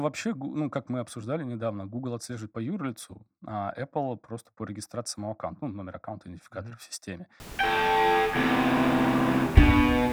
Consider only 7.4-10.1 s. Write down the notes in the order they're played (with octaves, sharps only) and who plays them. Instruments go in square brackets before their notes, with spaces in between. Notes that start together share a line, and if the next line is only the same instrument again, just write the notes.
[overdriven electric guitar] A4 G5
E2 C3
[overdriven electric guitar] B2 [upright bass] D4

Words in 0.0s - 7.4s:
Ну, вообще, ну, как мы обсуждали недавно, Google отслеживает по юрлицу, а Apple просто по регистрации самого аккаунта, ну, номер аккаунта, идентификатор Мгм. в системе.